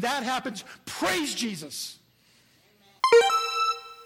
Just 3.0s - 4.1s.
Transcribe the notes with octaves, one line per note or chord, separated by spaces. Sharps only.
C6
A#4
G5
E6